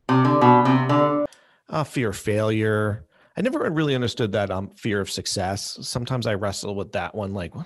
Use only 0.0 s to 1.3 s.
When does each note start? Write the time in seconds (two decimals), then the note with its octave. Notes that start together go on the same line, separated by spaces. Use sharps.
0.09 C3
0.25 D3
0.41 B2
0.65 C3
0.89 D3